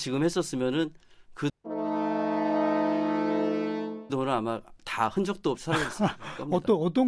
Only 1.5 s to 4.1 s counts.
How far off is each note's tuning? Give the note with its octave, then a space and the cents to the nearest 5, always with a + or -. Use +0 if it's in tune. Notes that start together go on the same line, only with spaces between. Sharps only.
F3 -40 A3 +0 D#4 +0